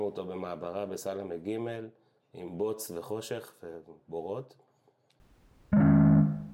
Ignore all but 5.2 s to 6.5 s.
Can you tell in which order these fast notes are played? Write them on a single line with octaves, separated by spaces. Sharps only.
G#3 D#3 C#4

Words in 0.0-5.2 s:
אותו במעברה בסלמה ג' עם בוץ וחושך ובורות,